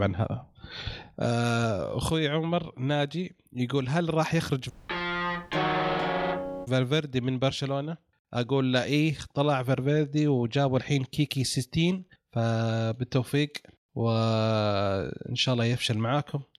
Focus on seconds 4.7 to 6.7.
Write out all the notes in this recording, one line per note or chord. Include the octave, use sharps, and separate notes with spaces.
F3
D#3 F3 F#3 F#4
C#4